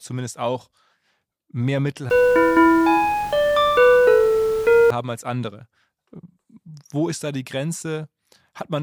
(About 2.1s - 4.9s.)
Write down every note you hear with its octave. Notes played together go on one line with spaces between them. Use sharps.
B4
E4
E4
G#5
D5
D6
B4
A4
A#4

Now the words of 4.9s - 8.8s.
haben als andere? Wo ist da die Grenze? Hat man